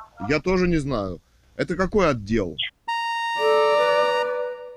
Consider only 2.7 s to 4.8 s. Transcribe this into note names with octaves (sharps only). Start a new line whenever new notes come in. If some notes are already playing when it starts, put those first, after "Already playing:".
A#5
A4 D5
B4